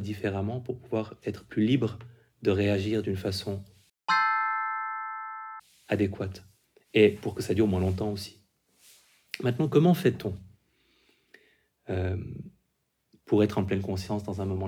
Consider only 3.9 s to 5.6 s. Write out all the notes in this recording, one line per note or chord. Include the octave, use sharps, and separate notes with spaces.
A5 C6 E6 G6 A6 C7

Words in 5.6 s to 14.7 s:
adéquate et pour que ça dure moins longtemps aussi. Maintenant, comment fait-on? Pour être en pleine conscience dans un moment